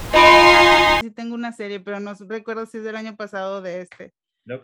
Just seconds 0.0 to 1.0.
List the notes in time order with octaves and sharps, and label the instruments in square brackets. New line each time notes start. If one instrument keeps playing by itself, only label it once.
[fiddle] D#4 [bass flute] F4 [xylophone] D#5 B5 D7 [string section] G#5 C6